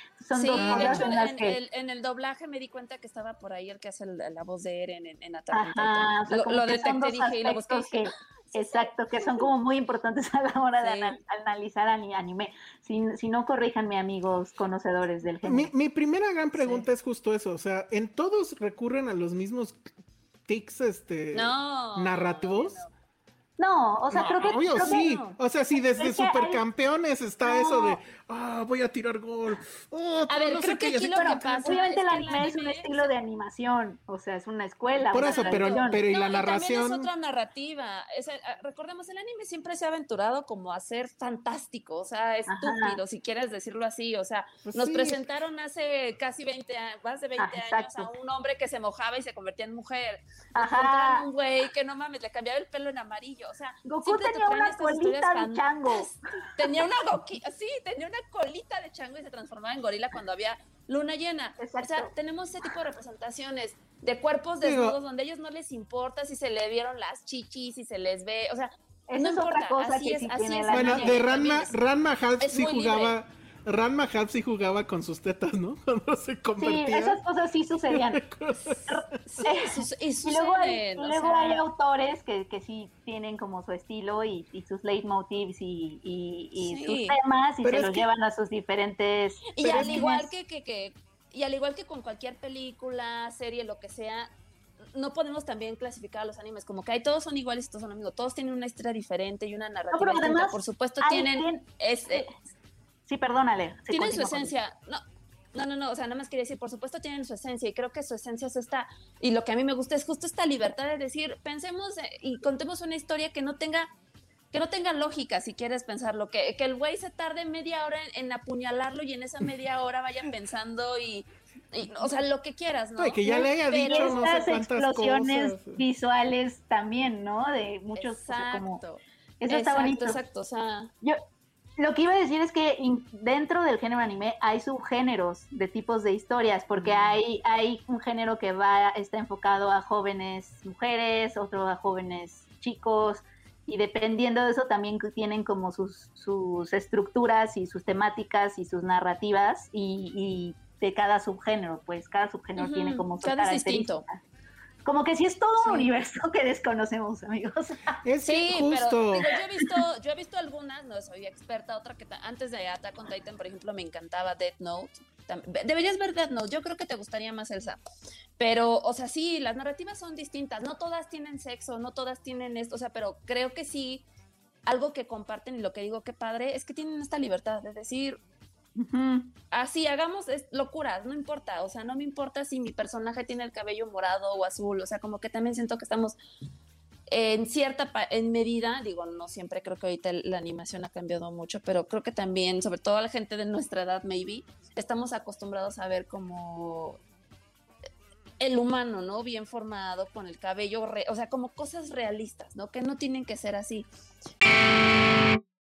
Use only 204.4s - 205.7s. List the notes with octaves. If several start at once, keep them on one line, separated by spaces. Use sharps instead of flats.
A3 G4